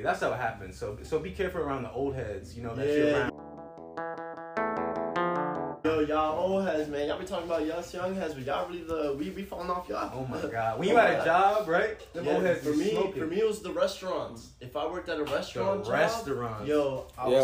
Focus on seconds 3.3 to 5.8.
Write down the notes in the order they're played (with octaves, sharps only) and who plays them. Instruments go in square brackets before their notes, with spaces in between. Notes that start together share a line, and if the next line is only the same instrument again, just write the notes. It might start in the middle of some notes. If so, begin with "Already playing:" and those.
Already playing: [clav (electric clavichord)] D2
E3
E3
E2
E3
E3
E3
E2 A3
E2
E2
F3
D3
E2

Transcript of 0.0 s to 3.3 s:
That's how it happens. So so be careful around the old heads, you know, that you're Yeah, around.